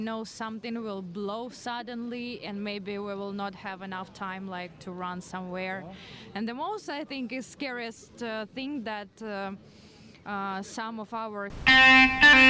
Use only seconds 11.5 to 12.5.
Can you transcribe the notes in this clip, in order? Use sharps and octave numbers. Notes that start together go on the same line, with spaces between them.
C4
D4
C4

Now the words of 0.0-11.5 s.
know something will blow suddenly, and maybe we will not have enough time, like, to run somewhere. And the most, I think, is scariest uh, thing that uh, uh, some of our